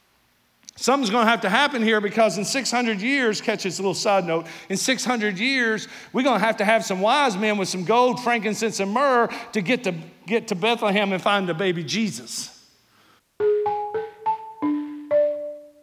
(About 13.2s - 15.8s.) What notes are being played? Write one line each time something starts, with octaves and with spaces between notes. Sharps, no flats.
G#4
G#5
A4
A5
D4
D5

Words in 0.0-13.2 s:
Something's going to have to happen here because in 600 years, catch this little side note, in 600 years, we're going to have to have some wise men with some gold, frankincense, and myrrh to get to, get to Bethlehem and find the baby Jesus.